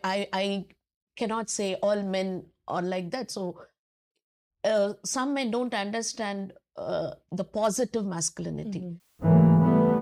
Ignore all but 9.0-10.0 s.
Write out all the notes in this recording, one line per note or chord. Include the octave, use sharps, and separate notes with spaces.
G#2 C#3 E3 F#3 A3 A#3
E3 G3 A3 B3